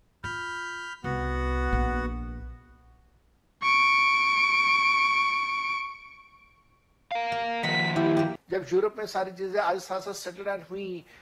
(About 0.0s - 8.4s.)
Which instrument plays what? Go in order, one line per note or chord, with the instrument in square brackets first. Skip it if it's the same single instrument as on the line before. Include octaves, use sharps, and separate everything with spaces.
[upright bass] F4 [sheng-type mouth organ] B5 F6 G6
[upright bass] C2 [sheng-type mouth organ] B3 F#4 F#5
[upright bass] A#1
[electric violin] C#6 D7
[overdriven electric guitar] A#4 F5
[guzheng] A#3
[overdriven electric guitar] D#3 F3 [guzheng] D#5 F#5 C6 [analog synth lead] B6
[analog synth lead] E4 [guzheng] G4 E5
[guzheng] A#3 G4